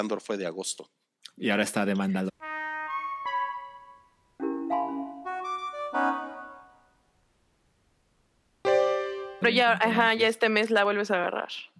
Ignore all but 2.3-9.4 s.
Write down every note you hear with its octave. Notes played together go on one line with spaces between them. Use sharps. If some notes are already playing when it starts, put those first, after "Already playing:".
D#4
C#6
C#5 B5
C#4 D4 E4 G4 A#4
E5 F5 G#5 A5 B5 C6
C#4
F#4
D6
D6
D5
B3 C#4 D#4 B4
G4 C5 D5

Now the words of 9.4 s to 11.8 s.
Pero ya, ajá, ya este mes la vuelves a agarrar.